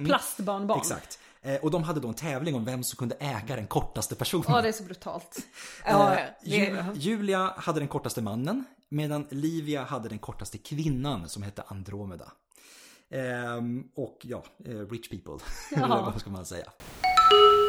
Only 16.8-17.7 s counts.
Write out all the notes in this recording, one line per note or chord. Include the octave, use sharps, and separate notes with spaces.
F#5
E6
G#4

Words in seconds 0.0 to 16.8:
Mm. Plastbarnbarn. Exakt. Eh, och de hade då en tävling om vem som kunde äga den kortaste personen. Ja, det är så brutalt. Ja, Eh, det, Ju- Julia hade den kortaste mannen medan Livia hade den kortaste kvinnan som hette Andromeda. Ehm, och ja, eh, rich people. Eller vad ska man säga.